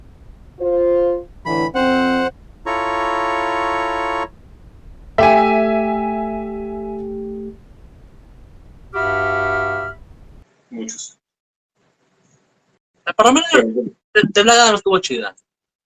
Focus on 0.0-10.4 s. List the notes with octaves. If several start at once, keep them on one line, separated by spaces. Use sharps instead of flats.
F4 C5
A2 D3 E3 B5
F2 C4 C5 F#5
E4 F4 A4 C#5 A#5 C#6
A3 G4 E5 G#5
G2 F#4 G4 E5 B5 F6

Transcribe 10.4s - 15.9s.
muchos. La palomera Pero, bueno, de, de Black Adam estuvo chida.